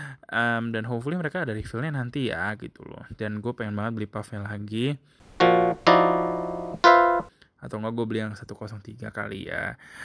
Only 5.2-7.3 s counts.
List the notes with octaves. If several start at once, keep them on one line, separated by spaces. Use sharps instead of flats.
A#2 F3 F#4
F3 D#4 E4 F#4 D5 D#5
F4 B4 C5 E5 F5